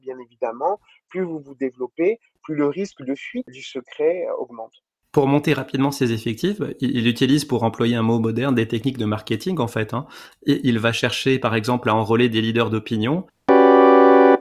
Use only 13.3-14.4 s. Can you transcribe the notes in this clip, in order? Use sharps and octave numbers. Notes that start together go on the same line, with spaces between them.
C#4 F#4 G4 B4 D5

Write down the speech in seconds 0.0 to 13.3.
bien évidemment, plus vous vous développez, plus le risque de fuite du secret augmente. Pour monter rapidement ses effectifs, il, utilise, pour employer un mot moderne, des techniques de marketing en fait. Hein. Et il va chercher, par exemple, à enrôler des leaders d'opinion.